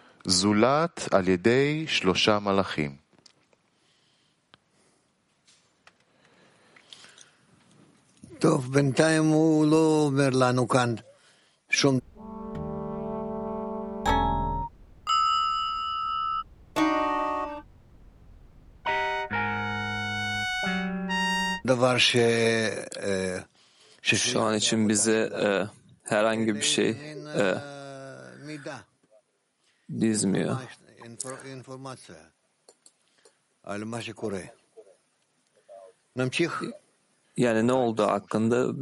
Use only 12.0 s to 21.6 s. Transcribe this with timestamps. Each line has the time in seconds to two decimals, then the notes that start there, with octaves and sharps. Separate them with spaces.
12.17 G3 A3
12.55 D#2
14.06 E1 D3 C#4 A4 G#5 A#5
15.07 D#6 E6
16.76 D4 D#4 F#4 D#5
18.86 G4 D#5 F#5 A#5
19.31 G#2 A#4 F#5 G#5
20.63 F#3 G3
21.11 A#5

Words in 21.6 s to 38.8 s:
דבר ש... אה, Şu an için bize e, herhangi bir şey אין, e, אה, מידע, dizmiyor. אינפור- אינפורמציה על מה שקורה. yani ne oldu hakkında